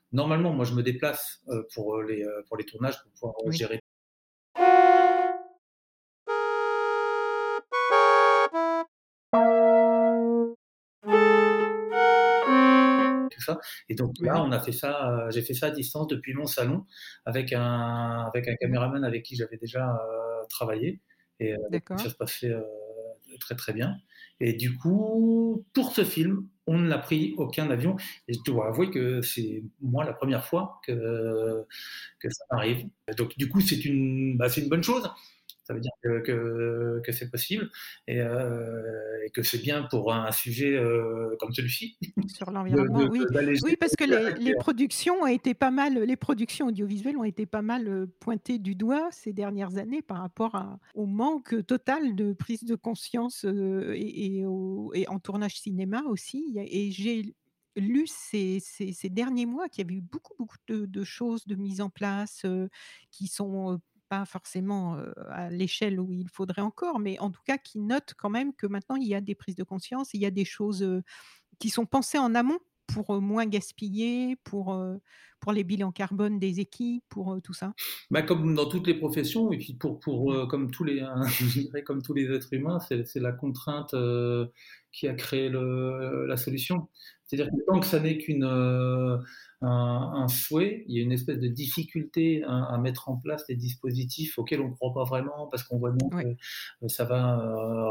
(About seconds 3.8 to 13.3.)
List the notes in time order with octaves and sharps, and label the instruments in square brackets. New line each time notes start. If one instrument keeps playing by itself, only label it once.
[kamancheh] F4 F#4
[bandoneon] G#4 A#4
B4 C#6
G#4 A#4 C#5 G5 C#6
E4
[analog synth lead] A#3 [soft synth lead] E5
[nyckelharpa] G#3 A4
A#4 F#5
C4 C#5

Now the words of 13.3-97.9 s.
tout ça, et donc là, on a fait ça, j'ai fait ça à distance depuis mon salon avec un avec un caméraman avec qui j'avais déjà travaillé, et ça se passait très très bien. Et du coup, pour ce film, on n'a pris aucun avion. Et je dois avouer que c'est moi la première fois que, ça arrive. Donc du coup, c'est une, bah, c'est une bonne chose ça veut dire que, que, c'est possible euh, et, que c'est bien pour un sujet euh, comme celui-ci. Sur l'environnement, oui. Oui, parce que les, productions ont été pas mal, les productions audiovisuelles ont été pas mal euh, pointées du doigt ces dernières années par rapport au manque total de prise de conscience et, en tournage cinéma aussi. Et j'ai lu ces, ces, derniers mois qu'il y avait eu beaucoup, beaucoup de, choses de mise en place qui sont pas forcément à l'échelle où il faudrait encore, mais en tout cas qui note quand même que maintenant il y a des prises de conscience, il y a des choses qui sont pensées en amont pour moins gaspiller, pour, pour les bilans carbone des équipes, pour tout ça bah, Comme dans toutes les professions, et puis pour, pour, comme, tous les, comme tous les êtres humains, c'est la contrainte qui a créé le, la solution. C'est-à-dire que tant que ça n'est qu'une un, souhait, il y a une espèce de difficulté à, mettre en place des dispositifs auxquels on ne croit pas vraiment parce qu'on voit bien que euh, ça va euh,